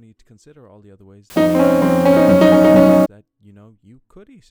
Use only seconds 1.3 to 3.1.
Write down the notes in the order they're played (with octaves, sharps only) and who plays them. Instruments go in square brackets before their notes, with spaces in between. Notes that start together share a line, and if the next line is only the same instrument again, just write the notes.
[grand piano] F2 D#4
C4
C#4
F2 C4
C#4
D#4
F#2 C#4
D#4
C#4
D#4
F#2 C#4
D#4